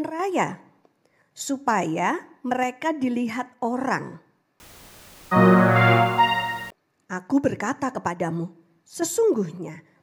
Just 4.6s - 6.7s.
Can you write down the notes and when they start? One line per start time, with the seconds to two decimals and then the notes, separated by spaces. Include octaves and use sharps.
5.31 A#2 F#3 D#5
5.75 F5
6.18 A#5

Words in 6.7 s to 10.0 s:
Aku berkata kepadamu, sesungguhnya